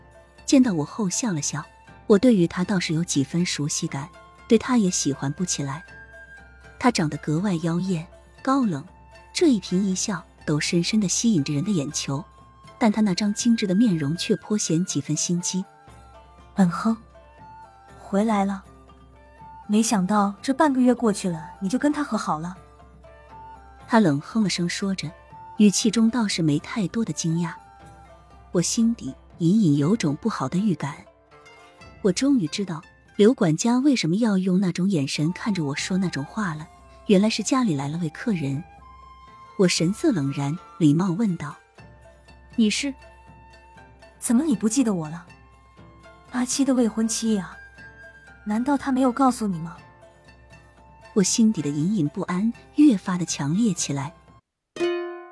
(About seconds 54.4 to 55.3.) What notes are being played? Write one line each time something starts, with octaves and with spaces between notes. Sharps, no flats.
F4 D#5 F#5